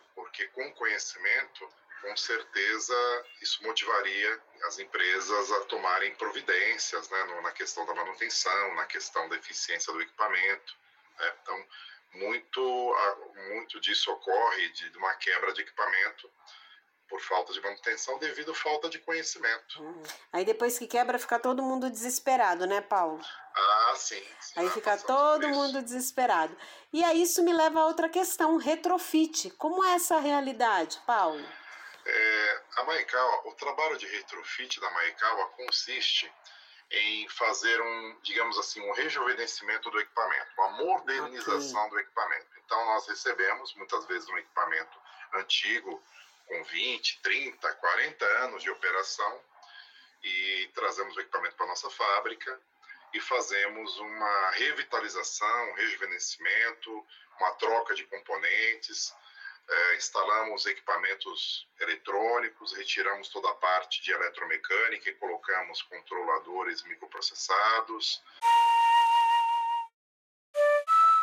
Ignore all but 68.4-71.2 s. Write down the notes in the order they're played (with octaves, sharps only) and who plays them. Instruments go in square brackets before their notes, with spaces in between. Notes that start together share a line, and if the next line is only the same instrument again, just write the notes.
[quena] A#5
D5
E6